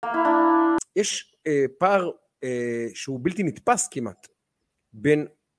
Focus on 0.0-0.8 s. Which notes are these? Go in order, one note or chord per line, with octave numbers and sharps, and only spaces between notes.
A#3
E4
D4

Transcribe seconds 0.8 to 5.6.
יש uh, פער uh, שהוא בלתי נתפס כמעט בין